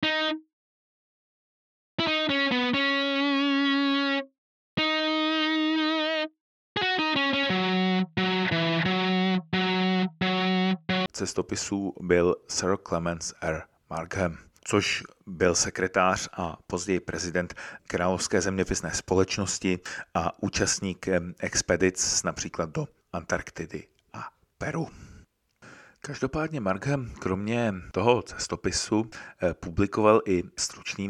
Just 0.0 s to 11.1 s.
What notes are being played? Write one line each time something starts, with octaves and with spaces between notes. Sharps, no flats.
D#4
E4
D#4
C#4
B3
C#4
D#4
G#4
F#4
D#4
C#4
C#4
F#3
F#3
E3
F#3
F#3
F#3
F#3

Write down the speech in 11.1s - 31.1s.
cestopisů byl Sir Clemens R. Markham což byl sekretář a později prezident Královské zeměpisné společnosti a účastník expedic například do Antarktidy a Peru. Každopádně Markham kromě toho cestopisu eh, publikoval i stručný